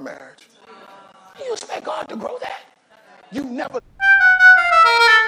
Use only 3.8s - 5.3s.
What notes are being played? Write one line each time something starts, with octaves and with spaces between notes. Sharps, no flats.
G5
F#5
F#5
F5
E5
A#4
A#4
A4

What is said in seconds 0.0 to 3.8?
marriage. You expect God to grow that? You never